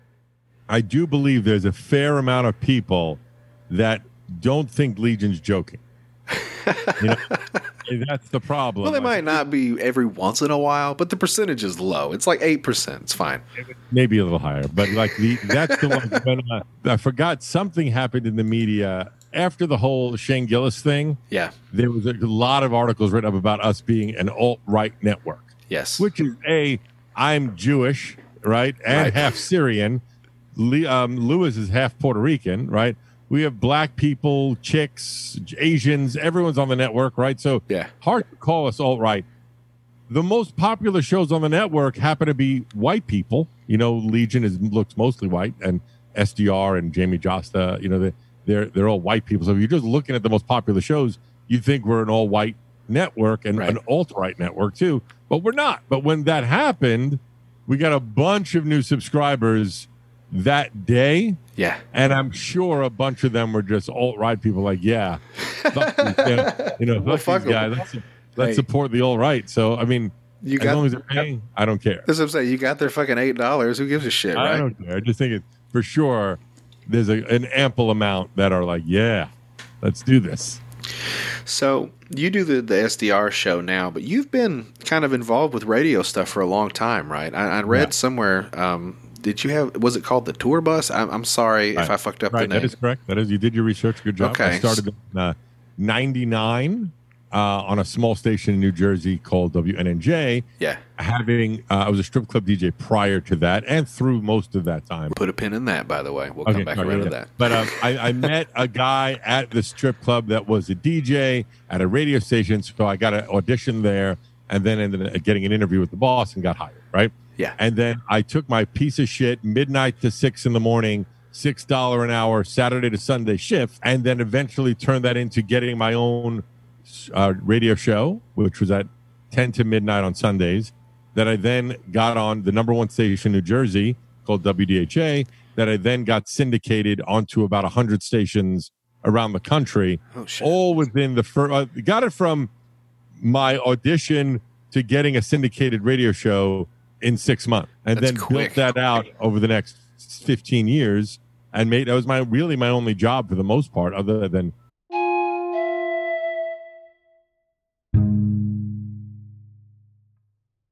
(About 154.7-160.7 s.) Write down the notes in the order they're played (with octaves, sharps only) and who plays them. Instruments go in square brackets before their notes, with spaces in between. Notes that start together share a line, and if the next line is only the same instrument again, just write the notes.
[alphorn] F4 [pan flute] G#5
[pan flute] E5
[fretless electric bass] G#2 C3 G#3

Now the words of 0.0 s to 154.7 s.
I do believe there's a fair amount of people that don't think Legion's joking. You know, that's the problem. Well, they Like, might not be every once in a while, but the percentage is low. It's like eight percent. It's fine. maybe a little higher, but like the that's the one. When, uh, I forgot something happened in the media after the whole Shane Gillis thing. Yeah. There was a lot of articles written up about us being an alt right network. Yes. which is a I'm Jewish, right, and Right. half Syrian. Le- um, Luis is half Puerto Rican, right? We have black people, chicks, Asians, everyone's on the network, right? So Yeah. hard to call us alt right. The most popular shows on the network happen to be white people, You know, Legion is looks mostly white, and SDR and Jamie Josta, you know, they, they're they're all white people. So if you're just looking at the most popular shows, you'd think we're an all white network and Right. an alt right network too, but we're not. But when that happened, we got a bunch of new subscribers that day. Yeah. And I'm sure a bunch of them were just alt right people, like, yeah, fuck these guys, you know, Well, fuck these guys. Let's, let's Hey. support the alt right. So, I mean, You as got long as they're paying, I don't care. that's what I'm saying. You got their fucking eight dollars. Who gives a shit, I don't care. I just think it for sure. There's a, an ample amount that are like, yeah, let's do this. So you do the, the SDR show now, but you've been kind of involved with radio stuff for a long time, right? I, I read Yeah. somewhere. Um, did you have? Was it called the tour bus? I'm, I'm sorry if I fucked up Right, the name. that is correct. That is, you did your research. Good job. Okay. I started in uh, '99 uh, on a small station in New Jersey called WNNJ. yeah. Having, uh, I was a strip club DJ prior to that, and through most of that time. Put a pin in that, by the way. We'll come back around yeah, to that. But um, I, I met a guy at the strip club that was a DJ at a radio station, so I got an audition there, and then ended up getting an interview with the boss and got hired. Right. Yeah. And then I took my piece of shit midnight to six in the morning, six dollar an hour Saturday to Sunday shift, and then eventually turned that into getting my own uh, radio show, which was at ten to midnight on Sundays. That I then got on the number one station in New Jersey called WDHA. That I then got syndicated onto about hundred stations around the country, Oh shit. all within the first. Uh, got it from my audition to getting a syndicated radio show in six months, and That's then quick. built that out over the next fifteen years, and made that was my really my only job for the most part, other than